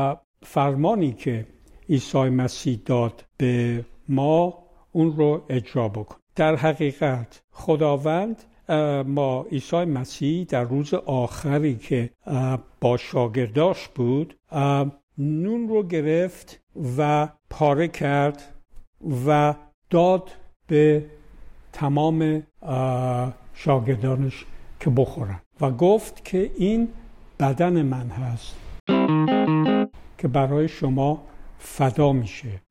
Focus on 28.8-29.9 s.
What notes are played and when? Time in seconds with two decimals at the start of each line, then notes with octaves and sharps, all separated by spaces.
28.89 G3 C4 E4
29.08 D#3
29.28 G#3 C4
29.47 D#3
29.66 G#3 C4